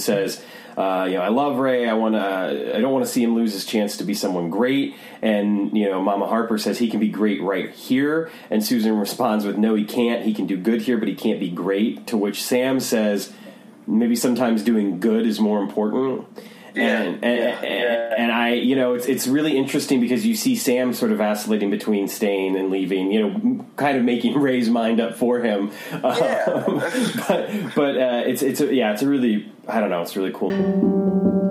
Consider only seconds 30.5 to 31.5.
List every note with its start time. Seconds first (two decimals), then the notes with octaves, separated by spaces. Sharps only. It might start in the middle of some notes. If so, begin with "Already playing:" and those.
Already playing: G3
30.59 F#3
30.82 G3
31.07 F#3
31.25 G3